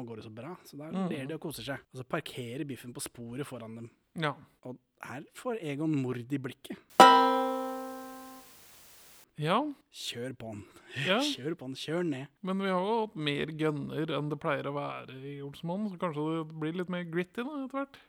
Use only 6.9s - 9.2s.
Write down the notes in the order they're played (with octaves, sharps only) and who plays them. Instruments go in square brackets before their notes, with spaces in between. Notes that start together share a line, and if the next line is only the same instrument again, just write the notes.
[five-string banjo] C4 [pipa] A#4 B5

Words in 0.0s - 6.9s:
går det så bra. Så da Mhm. ler de og koser seg. Og så parkerer Biffen på sporet foran dem. Ja. Og her får Egon mord i blikket.